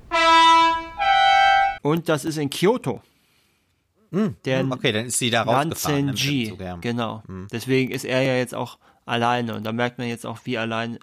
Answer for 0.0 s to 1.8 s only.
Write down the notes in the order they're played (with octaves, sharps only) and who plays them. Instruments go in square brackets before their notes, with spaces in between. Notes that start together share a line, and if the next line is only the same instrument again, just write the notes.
[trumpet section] E4
E5 F#5 G5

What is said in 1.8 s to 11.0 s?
Und das ist in Kyoto. Mhm. Der okay, dann ist sie da rausgefahren. Nanzenji, genau. Mhm. Deswegen ist er ja jetzt auch alleine. Und da merkt man jetzt auch, wie allein,